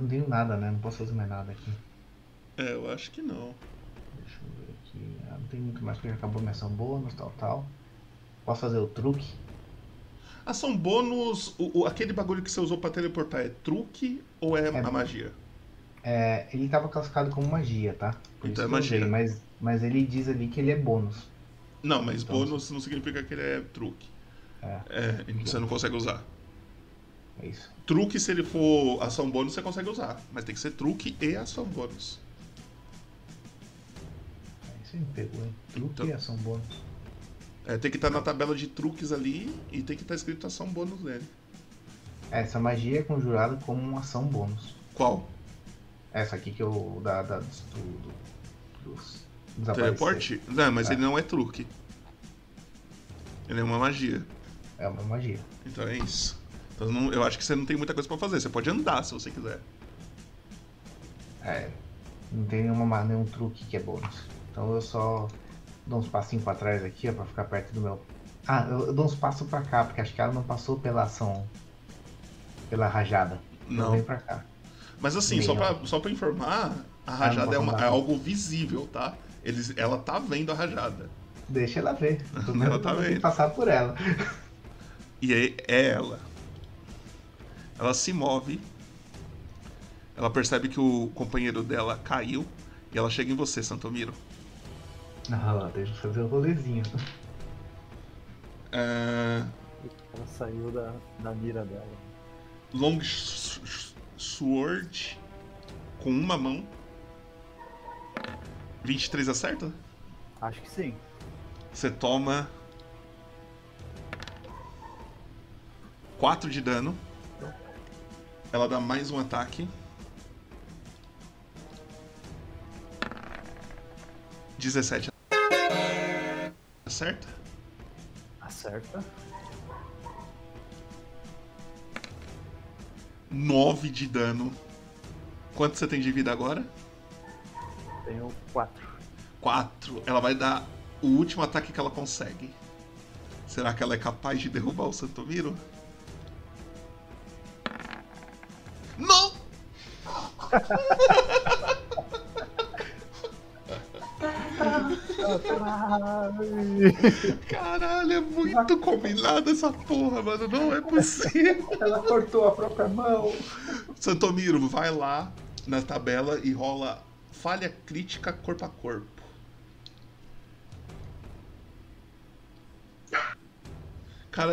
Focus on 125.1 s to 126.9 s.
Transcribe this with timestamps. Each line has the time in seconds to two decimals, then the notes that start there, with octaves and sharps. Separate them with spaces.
125.31 G#4 C5
125.51 F4 C5 C#5
125.69 F2 D#3 D#4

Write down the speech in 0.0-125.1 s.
não tenho nada, né? Não posso fazer mais nada aqui. É, eu acho que não. Deixa eu ver aqui. Ah, não tem muito mais porque já acabou minha ação bônus, tal, tal. Posso fazer o truque? Ação bônus, o, o- aquele bagulho que você usou pra teleportar é truque ou é, É. a magia? É, ele tava classificado como magia, tá? Por Então é magia. usei, mas, mas ele diz ali que ele é bônus. Não, mas Então, bônus não significa que ele é truque. É, É, você não consegue usar. é isso. Truque, se ele for ação bônus, você consegue usar. Mas tem que ser truque e ação bônus. Aí você me pegou, hein? Truque Então- e ação bônus. É, tem que estar na tabela de truques ali e tem que estar escrito ação bônus nele. Essa magia é conjurada como uma ação bônus. Qual? Essa aqui que eu. Da, da, do, do, dos. Teleporte? Não, mas É. ele não é truque. Ele é uma magia. É uma magia. Então é isso. Então não- eu acho que você não tem muita coisa pra fazer. Você pode andar se você quiser. É. Não tem nenhuma, ma- nenhum truque que é bônus. Então eu só dou uns passinhos pra trás aqui, ó, pra ficar perto do meu. Ah, eu, eu dou uns passos pra cá, porque acho que ela não passou pela ação. Pela rajada. Não. Vem pra cá. Mas assim, Bem, só ó. pra, só pra informar, a rajada é, uma- é algo visível, tá? Eles, ela tá vendo a rajada. Deixa ela ver. Ela tá vendo. passar por ela. E é, é ela. Ela se move. Ela percebe que o companheiro dela caiu. E ela chega em você, Santomiro. Ah lá, deixa eu fazer o rolezinho. É, Ela saiu da, da mira dela. long Sword. Com uma mão. 23 acerta? Acho que sim. Você toma 4 de dano. Ela dá mais um ataque. 17